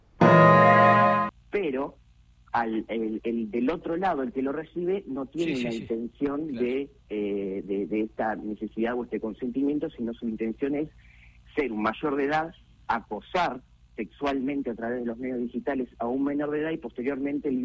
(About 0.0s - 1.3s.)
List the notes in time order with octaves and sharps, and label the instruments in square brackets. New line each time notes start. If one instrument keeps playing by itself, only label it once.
[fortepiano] E2 [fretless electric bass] A#2 E3 [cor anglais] G#3 [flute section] C#5 D#5 F5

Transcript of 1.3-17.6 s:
pero al, el, el del otro lado, el que lo recibe, no tiene Sí, sí, una sí. intención de, eh, de, de esta necesidad o este consentimiento, sino su intención es ser un mayor de edad, acosar sexualmente a través de los medios digitales a un menor de edad y posteriormente el